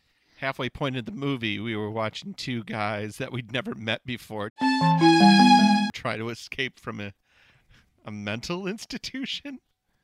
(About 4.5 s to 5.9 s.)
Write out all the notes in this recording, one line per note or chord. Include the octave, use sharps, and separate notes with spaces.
C4 A5
E3
E4 G#5
G3
B3
G#3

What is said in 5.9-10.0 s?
try to escape from a a mental institution.